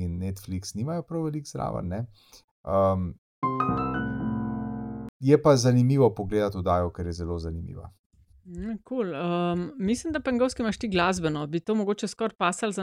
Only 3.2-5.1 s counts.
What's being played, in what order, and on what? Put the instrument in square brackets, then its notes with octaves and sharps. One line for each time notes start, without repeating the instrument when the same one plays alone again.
[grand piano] C3 C6
D#6
C2
E6
A2 F#6
A2